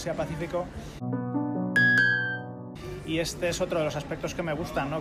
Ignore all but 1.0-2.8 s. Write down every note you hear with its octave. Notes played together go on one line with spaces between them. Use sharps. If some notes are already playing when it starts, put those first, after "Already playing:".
Already playing: B2 F#3
B3
D4
F#3
B2 G#6
B3 G6